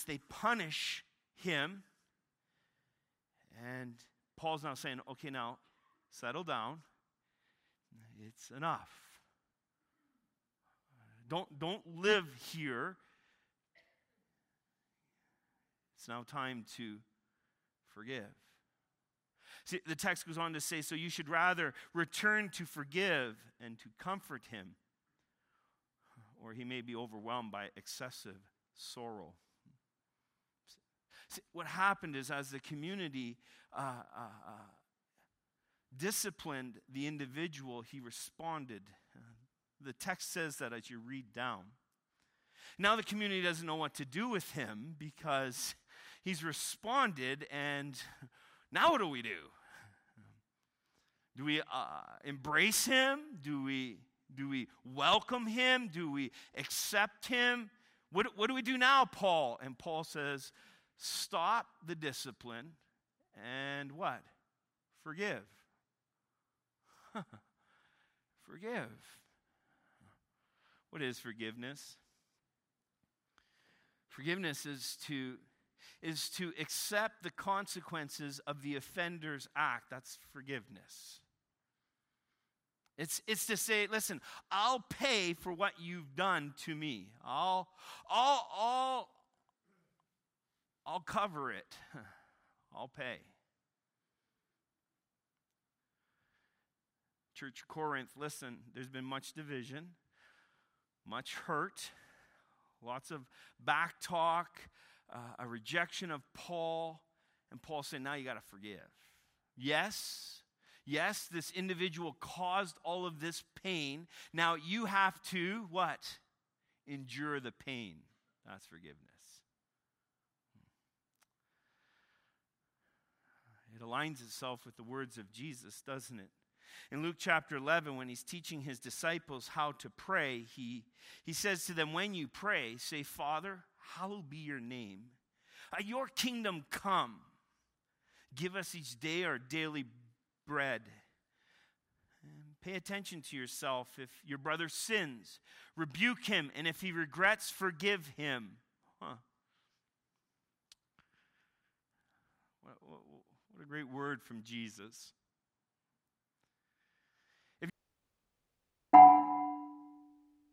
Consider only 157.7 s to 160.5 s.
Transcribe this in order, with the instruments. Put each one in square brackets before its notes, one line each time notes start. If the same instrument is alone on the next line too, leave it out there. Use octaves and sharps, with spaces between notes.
[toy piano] D4 F#5 G#5 B5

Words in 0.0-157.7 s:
they punish him. And Paul's now saying, okay, now settle down. It's enough. Don't, don't live here. It's now time to forgive. See, the text goes on to say, so you should rather return to forgive and to comfort him, or he may be overwhelmed by excessive sorrow. See, what happened is, as the community uh, uh, uh, disciplined the individual, he responded. The text says that as you read down. Now the community doesn't know what to do with him because he's responded, and now what do we do? Do we uh, embrace him? Do we, do we welcome him? Do we accept him? What, what do we do now, Paul? And Paul says, stop the discipline and what? Forgive. Forgive. What is forgiveness? Forgiveness is to, is to accept the consequences of the offender's act. That's forgiveness. It's, it's to say, listen, I'll pay for what you've done to me. I'll, I'll, I'll, I'll cover it. I'll pay. Church Corinth, listen, there's been much division much hurt, lots of back talk, uh, a rejection of Paul. And Paul said, now you got to forgive. Yes, yes, this individual caused all of this pain. Now you have to what? Endure the pain. That's forgiveness. It aligns itself with the words of Jesus, doesn't it? In Luke chapter 11, when he's teaching his disciples how to pray, he, he says to them, When you pray, say, Father, hallowed be your name. Your kingdom come. Give us each day our daily bread. And pay attention to yourself. If your brother sins, rebuke him, and if he regrets, forgive him. Huh. What, what a great word from Jesus. If